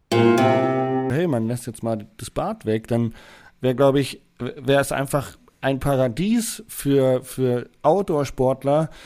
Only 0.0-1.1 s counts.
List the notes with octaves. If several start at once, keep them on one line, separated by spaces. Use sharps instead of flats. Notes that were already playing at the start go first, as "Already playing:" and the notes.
A#2
C3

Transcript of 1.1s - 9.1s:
hey, man lässt jetzt mal das Bad weg, dann wäre, glaube ich, wäre es einfach ein Paradies für, für Outdoor-Sportler,